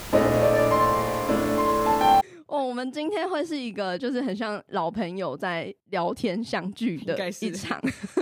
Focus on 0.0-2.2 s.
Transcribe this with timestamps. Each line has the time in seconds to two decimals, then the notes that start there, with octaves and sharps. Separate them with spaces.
0.13 A#1 A2 A3 D4 D#5
0.42 D5
0.56 D5
0.71 C6
1.29 A2 A3 D4
1.58 C6
1.86 A5
2.01 G5